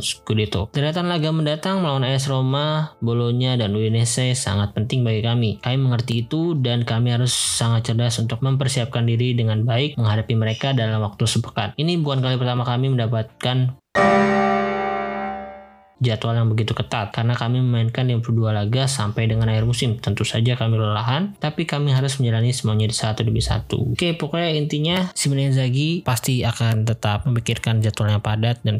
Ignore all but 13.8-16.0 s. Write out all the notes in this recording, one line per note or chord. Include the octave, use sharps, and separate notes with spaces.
C#2 G3 D5 A#6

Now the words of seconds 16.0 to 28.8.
jadwal yang begitu ketat karena kami memainkan 52 laga sampai dengan akhir musim. Tentu saja kami lelahan, tapi kami harus menjalani semuanya di satu demi satu. Oke, pokoknya intinya Simone Inzaghi pasti akan tetap memikirkan jadwal yang padat dan